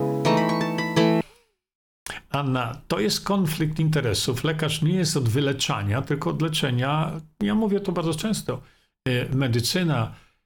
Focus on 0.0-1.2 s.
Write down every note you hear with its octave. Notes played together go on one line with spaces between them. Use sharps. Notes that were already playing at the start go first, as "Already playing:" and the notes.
Already playing: C#3 G#3 B3 E4
E3 A3 D#4 C#6
B5
C#6
A5
B5
E3 A3 E4 B5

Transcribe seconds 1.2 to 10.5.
Anna, to jest konflikt interesów. Lekarz nie jest od wyleczania, tylko od leczenia. Ja mówię to bardzo często. Y, medycyna